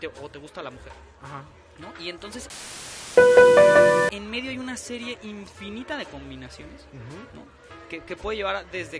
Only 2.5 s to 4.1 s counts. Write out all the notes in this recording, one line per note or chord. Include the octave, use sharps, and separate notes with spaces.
B4
B4
D5
D5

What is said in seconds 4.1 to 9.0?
en medio hay una serie infinita de combinaciones, ¿no? Que, que, puede llevar desde